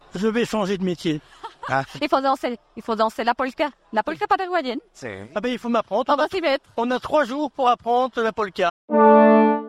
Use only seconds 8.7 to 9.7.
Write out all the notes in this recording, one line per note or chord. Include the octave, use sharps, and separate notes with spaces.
A3 D4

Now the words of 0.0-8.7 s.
Je vais changer de métier. Ah, Il faut danser. Il faut danser la polka. La polka paraguayenne. Ah ben il faut m'apprendre. On va s'y mettre. On a trois jours pour apprendre la polka.